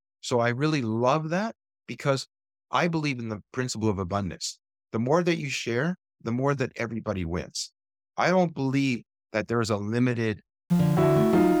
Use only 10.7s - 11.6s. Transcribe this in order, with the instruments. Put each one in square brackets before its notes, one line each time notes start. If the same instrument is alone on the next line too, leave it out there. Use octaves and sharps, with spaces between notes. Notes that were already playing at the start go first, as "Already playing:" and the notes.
Already playing: [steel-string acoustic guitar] F3
D3
[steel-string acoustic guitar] D3 [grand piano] E4 F#4
[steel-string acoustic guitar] A3
[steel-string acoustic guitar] F#3 [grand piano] D#4 F4